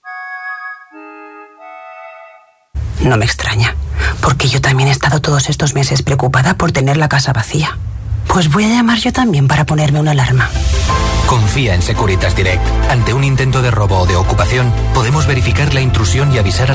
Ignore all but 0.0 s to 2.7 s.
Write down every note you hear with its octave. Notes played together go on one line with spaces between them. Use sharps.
F#5 C#6 D#6 G#6
D#4 G#4 A5 F6
E5 F#5 A5 D#6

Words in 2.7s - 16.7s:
No me extraña, porque yo también he estado todos estos meses preocupada por tener la casa vacía. Pues voy a llamar yo también para ponerme una alarma. Confía en Securitas Direct. Ante un intento de robo o de ocupación, podemos verificar la intrusión y avisar a